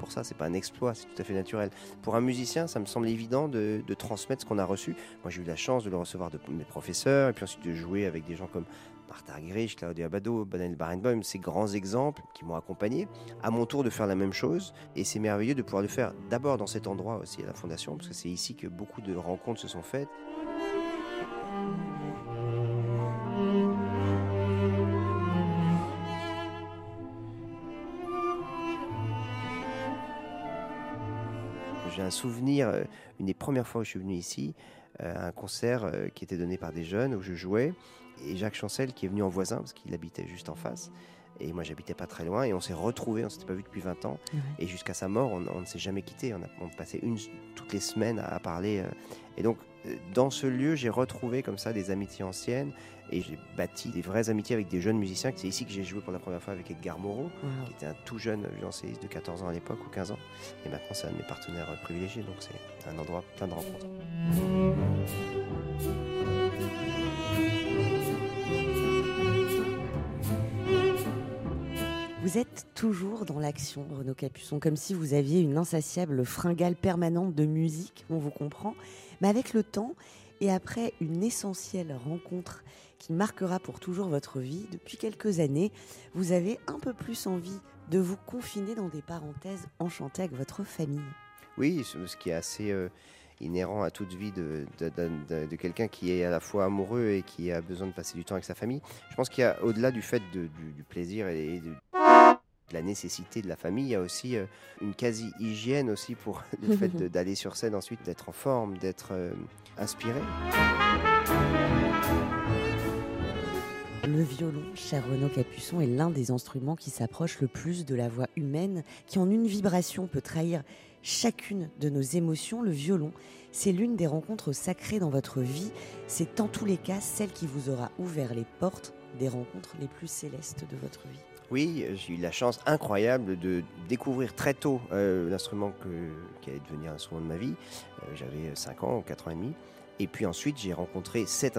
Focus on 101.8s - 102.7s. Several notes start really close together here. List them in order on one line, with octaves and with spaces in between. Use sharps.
F#4 D#4 F4 B3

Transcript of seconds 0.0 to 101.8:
pour ça. C'est pas un exploit, c'est tout à fait naturel. Pour un musicien, ça me semble évident de, transmettre ce qu'on a reçu. Moi, j'ai eu la chance de le recevoir de mes professeurs, et puis ensuite de jouer avec des gens comme Martha Argerich, Claudia Abado, Daniel Barenboim, ces grands exemples qui m'ont accompagné. À mon tour de faire la même chose, et c'est merveilleux de pouvoir le faire d'abord dans cet endroit aussi à la Fondation, parce que c'est ici que beaucoup de rencontres se sont faites. J'ai un souvenir, euh, une des premières fois où je suis venu ici, euh, un concert euh, qui était donné par des jeunes où je jouais, et Jacques Chancel qui est venu en voisin parce qu'il habitait juste en face. Et moi, j'habitais pas très loin et on s'est retrouvés, on s'était pas vu depuis 20 ans. Et jusqu'à sa mort, on, ne s'est jamais quitté. On a, passé une, toutes les semaines à, parler. et donc, dans ce lieu, j'ai retrouvé comme ça des amitiés anciennes et j'ai bâti des vraies amitiés avec des jeunes musiciens. C'est ici que j'ai joué pour la première fois avec Edgar Moreau, qui était un tout jeune violoncelliste de 14 ans à l'époque ou 15 ans. Et maintenant, c'est un de mes partenaires privilégiés, donc c'est un endroit plein de rencontres. Vous êtes toujours dans l'action, Renaud Capuçon, comme si vous aviez une insatiable fringale permanente de musique, on vous comprend. Mais avec le temps, et après une essentielle rencontre qui marquera pour toujours votre vie, depuis quelques années, vous avez un peu plus envie de vous confiner dans des parenthèses enchantées avec votre famille. Oui, ce qui est assez... Euh, inhérent à toute vie de, de, quelqu'un qui est à la fois amoureux et qui a besoin de passer du temps avec sa famille. Je pense qu'il y a, au-delà du fait du, plaisir et de,